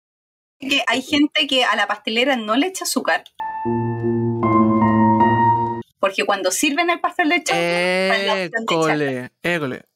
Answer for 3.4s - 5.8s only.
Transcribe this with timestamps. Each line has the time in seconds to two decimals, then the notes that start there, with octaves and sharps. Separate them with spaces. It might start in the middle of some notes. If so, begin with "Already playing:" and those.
Already playing: A5
3.65 A#2
4.03 A#2
4.43 A2 C6
4.81 A2 A#5
5.20 A#2 A#5